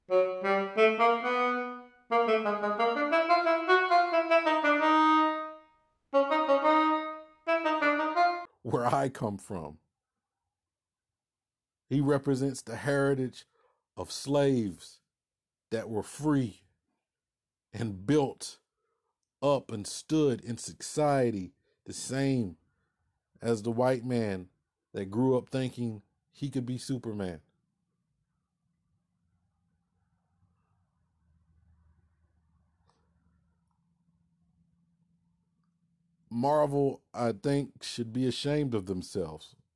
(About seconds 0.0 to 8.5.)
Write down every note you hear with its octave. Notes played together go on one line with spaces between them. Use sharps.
F#3
G3
A3
A#3
B3
A#3
A3
G#3
G#3
A#3
D4
E4
F4
E4
F#4
F4
E4
E4
D#4
D4
D#4
C#4
D#4
C#4
D#4
E4
D#4
D4
D#4
F4